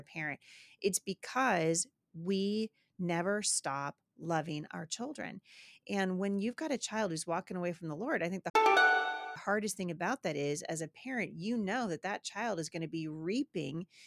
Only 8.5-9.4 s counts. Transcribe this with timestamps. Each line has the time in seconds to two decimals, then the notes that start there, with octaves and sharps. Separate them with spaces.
8.55 A4
8.66 G4
8.77 F#5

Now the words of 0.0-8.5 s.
parent it's because we never stop loving our children. And when you've got a child who's walking away from the Lord, I think the